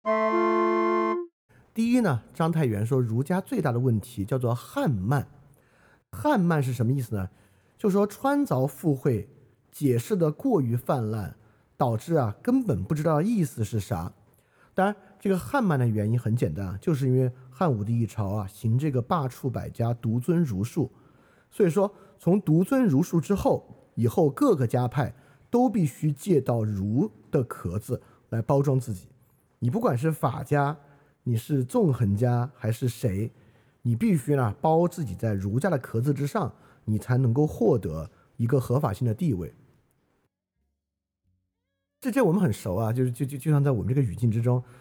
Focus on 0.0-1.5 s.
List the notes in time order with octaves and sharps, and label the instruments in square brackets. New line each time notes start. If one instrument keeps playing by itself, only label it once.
[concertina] A3 C6 [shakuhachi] E5
[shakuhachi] F4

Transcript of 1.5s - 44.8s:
第一呢，章太炎说儒家最大的问题叫做汉慢。汉慢是什么意思呢？就说穿凿附会。解释的过于泛滥，导致啊根本不知道意思是啥。当然，这个汉慢的原因很简单啊，就是因为汉武帝一朝啊行这个罢黜百家，独尊儒术。所以说，从独尊儒术之后，以后各个家派都必须借到儒的壳子来包装自己。你不管是法家，你是纵横家还是谁，你必须呢包自己在儒家的壳子之上，你才能够获得一个合法性的地位。这这我们很熟啊，就是就就就像在我们这个语境之中，